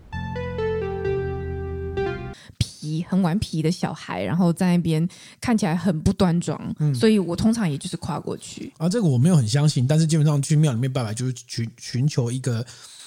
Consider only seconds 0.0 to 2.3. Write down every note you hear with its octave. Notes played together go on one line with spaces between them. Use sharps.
F2 C3 F3 A3 A5
B4
A4
G4
E2 C3 F3 G4
C2 B2 G3 G4
F4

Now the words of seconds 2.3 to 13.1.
皮很顽皮的小孩，然后在那边看起来很不端庄。嗯，所以我通常也就是跨过去。啊，这个我没有很相信，但是基本上去庙里面拜拜就是寻寻求一个。